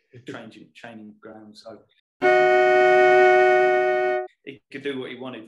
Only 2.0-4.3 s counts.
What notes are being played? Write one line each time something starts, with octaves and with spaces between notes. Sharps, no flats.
F#4 D#5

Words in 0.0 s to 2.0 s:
the training training ground. So